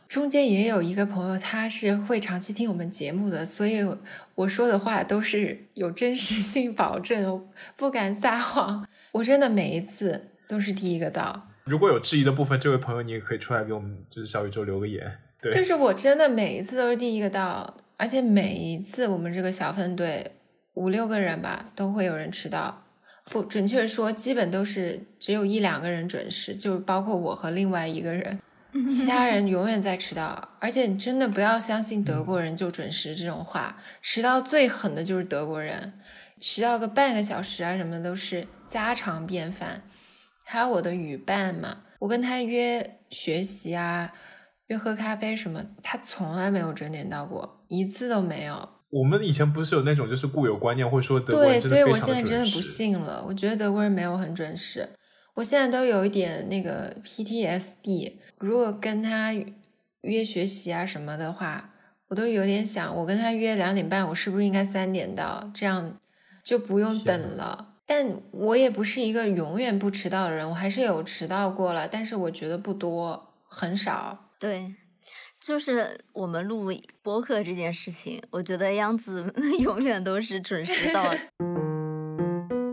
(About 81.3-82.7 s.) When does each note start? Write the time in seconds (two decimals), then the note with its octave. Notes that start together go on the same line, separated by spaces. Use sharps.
81.40 F3
81.56 D#3
82.18 F3
82.50 B3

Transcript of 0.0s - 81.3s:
中间也有一个朋友，他是会长期听我们节目的，所以我说的话都是有真实性保证，我不敢撒谎。我真的每一次都是第一个到，如果有质疑的部分，这位朋友你也可以出来给我们就是小宇宙留个言。对，就是我真的每一次都是第一个到，而且每一次我们这个小分队五六个人吧，都会有人迟到。不准确说，基本都是只有一两个人准时，就是包括我和另外一个人，其他人永远在迟到。而且你真的不要相信德国人就准时这种话，迟到最狠的就是德国人，迟到个半个小时啊什么都是家常便饭。还有我的语伴嘛，我跟他约学习啊，约喝咖啡什么，他从来没有准点到过，一次都没有。我们以前不是有那种就是固有观念，会说德国，人真的非常所以我现在真的不信了。我觉得德国人没有很准时，我现在都有一点那个 PTSD。如果跟他约学习啊什么的话，我都有点想，我跟他约两点半，我是不是应该三点到？这样就不用等了。但我也不是一个永远不迟到的人，我还是有迟到过了，但是我觉得不多，很少。对，就是我们录播客这件事情，我觉得央子 永远都是准时到、